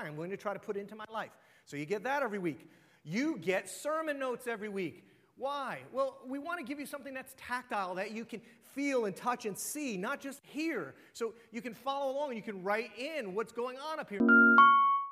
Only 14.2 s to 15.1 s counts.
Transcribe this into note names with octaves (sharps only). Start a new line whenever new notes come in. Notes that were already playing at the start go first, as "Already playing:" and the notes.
Already playing: A#3 C#4 F4
F6
C#6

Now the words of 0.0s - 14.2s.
I'm willing to try to put into my life. So you get that every week. You get sermon notes every week. Why? Well, we want to give you something that's tactile, that you can feel and touch and see, not just hear. So you can follow along and you can write in what's going on up here